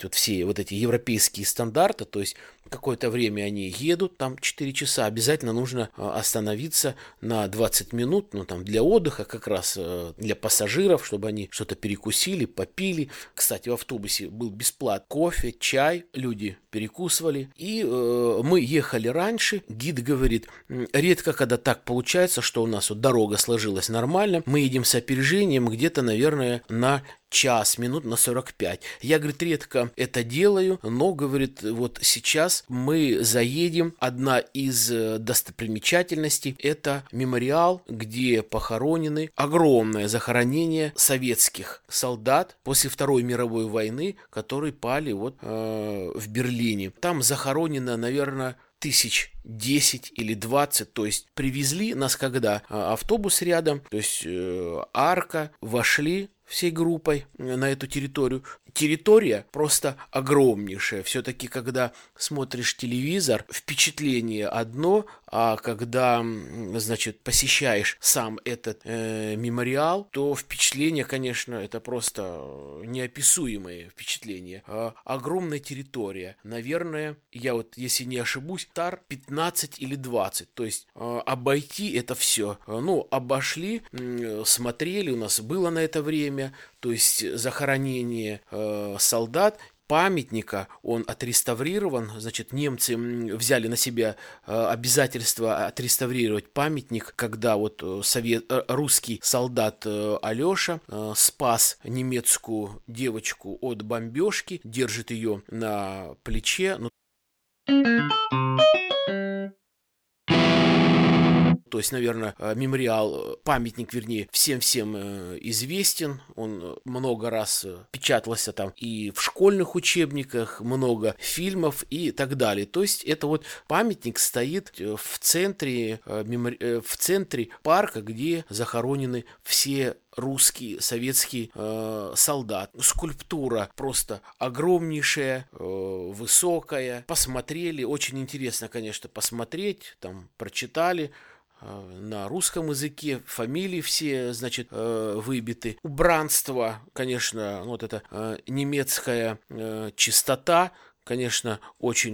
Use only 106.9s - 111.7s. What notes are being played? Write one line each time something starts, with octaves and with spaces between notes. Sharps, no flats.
C#4
A#3
D3
A4
C3
D#5
F#4
C#5
G3
E3 F3 G3 B3 E4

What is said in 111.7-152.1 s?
то есть, наверное, мемориал, памятник, вернее, всем-всем известен, он много раз печатался там и в школьных учебниках, много фильмов и так далее, то есть, это вот памятник стоит стоит э, в центре, э, э, в центре парка, где захоронены все русский советский э, солдат. Скульптура просто огромнейшая, э, высокая. Посмотрели, очень интересно, конечно, посмотреть, там прочитали на русском языке, фамилии все, значит, выбиты. Убранство, конечно, вот эта немецкая чистота, Конечно, очень